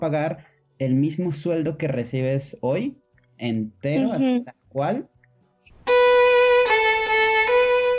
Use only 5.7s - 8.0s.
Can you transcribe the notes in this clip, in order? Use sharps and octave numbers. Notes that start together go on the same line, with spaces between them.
B4
A4
A4
B4